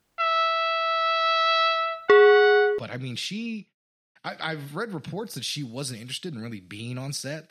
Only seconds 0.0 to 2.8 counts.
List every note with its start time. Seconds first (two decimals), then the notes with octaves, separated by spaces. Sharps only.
0.20 E5
2.10 G#4 F#5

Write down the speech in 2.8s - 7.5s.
But I mean, she. I, I've read reports that she wasn't interested in really being on set.